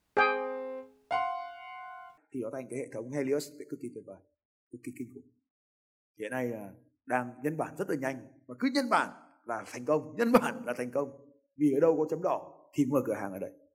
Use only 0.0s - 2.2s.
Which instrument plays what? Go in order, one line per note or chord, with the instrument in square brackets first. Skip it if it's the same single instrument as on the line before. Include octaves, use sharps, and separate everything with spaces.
[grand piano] C4 [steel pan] G#4 G5
[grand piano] F5 F#5 C6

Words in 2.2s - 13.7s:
thì nó thành cái hệ thống Helios cực kỳ tuyệt vời cực kỳ kinh khủng. Hiện nay là đang nhân bản rất là nhanh và cứ nhân bản là thành công nhân bản là thành công. Vì ở đâu có chấm đỏ thì mở cửa hàng ở đây.